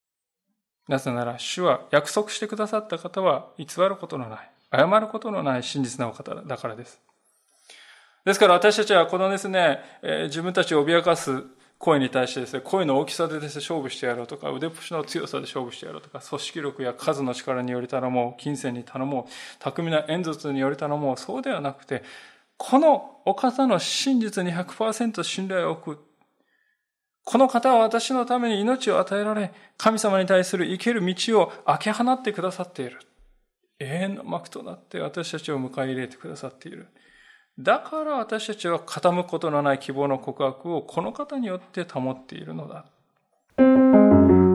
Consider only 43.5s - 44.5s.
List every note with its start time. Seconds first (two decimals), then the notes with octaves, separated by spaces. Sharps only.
43.58 C4
43.76 C4
43.93 G#3
44.11 F#2
44.29 F#3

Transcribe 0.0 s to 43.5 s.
なぜなら、主は約束してくださった方は偽ることのない、謝ることのない真実なお方だからです。ですから私たちはこのですね、自分たちを脅かす声に対してですね、声の大きさでですね、勝負してやろうとか、腕っぷしの強さで勝負してやろうとか、組織力や数の力により頼もう、金銭に頼もう、巧みな演説により頼もう、そうではなくて、このお方の真実に100%信頼を置く。この方は私のために命を与えられ、神様に対する生ける道を開け放ってくださっている。永遠の幕となって私たちを迎え入れてくださっている。だから私たちは傾くことのない希望の告白をこの方によって保っているのだ。